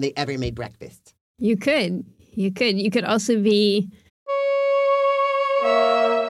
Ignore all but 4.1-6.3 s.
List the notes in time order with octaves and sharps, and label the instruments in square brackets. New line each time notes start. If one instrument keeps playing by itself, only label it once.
[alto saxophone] C#5
[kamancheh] A#3 E5